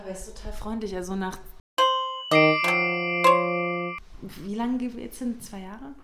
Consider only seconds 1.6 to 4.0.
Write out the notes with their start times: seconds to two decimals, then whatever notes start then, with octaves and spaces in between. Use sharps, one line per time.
1.78 C5 F#7
2.31 D#3 D#5 D6 C7 D7
2.64 D#3 F3 F#3
3.24 C5 C#5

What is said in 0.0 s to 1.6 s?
Aber er ist total freundlich. Also nach